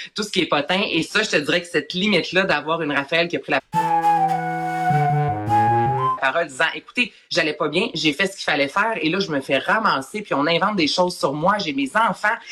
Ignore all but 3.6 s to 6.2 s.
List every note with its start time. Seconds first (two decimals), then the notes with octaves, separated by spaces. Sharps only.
3.74 E3 A5
3.88 G#5
4.03 G#5
4.17 G5
4.28 G5
4.32 F#5
4.90 D3
5.10 D3
5.28 G#2
5.47 A2 G#5
5.68 A#2
5.86 C3
5.98 C6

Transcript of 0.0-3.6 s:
tout ce qui est potin. Et ça, je te dirais que cette limite-là d'avoir une Raphaël qui a pris la